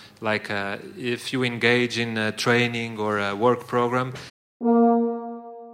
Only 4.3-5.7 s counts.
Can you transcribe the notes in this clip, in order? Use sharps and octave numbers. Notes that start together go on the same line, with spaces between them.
A#3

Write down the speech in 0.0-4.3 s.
like uh, if you engage in a training or a work program,